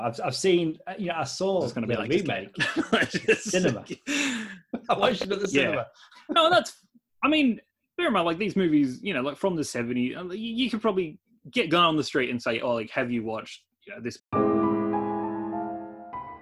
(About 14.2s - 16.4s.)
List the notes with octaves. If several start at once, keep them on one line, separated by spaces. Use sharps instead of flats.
A2 G#3 C4 E4 D6
B5
G#5
A5
F5
B5